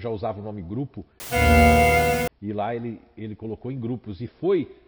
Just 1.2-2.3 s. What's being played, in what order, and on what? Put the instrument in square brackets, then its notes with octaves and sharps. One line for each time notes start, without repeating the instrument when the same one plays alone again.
[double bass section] A#1 D#2 [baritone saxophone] B3 [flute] F5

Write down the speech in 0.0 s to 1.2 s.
já usava o nome grupo,